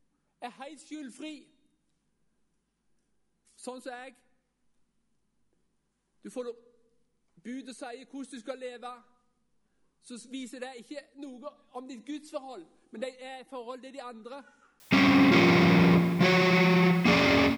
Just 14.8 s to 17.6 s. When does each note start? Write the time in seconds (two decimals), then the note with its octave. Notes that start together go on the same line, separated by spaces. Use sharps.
14.92 G3 C4 C#4
15.32 F3 G3 A#3 C#4 F4
16.21 F3 F#4 C#5
17.05 A#3 C#4 G#4 D5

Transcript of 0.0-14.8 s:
er helt skyldfri, sånn som jeg Du får bud og sier hvordan du skal leve så viser det ikke noe om ditt gudsforhold, men det er forhold til de andre.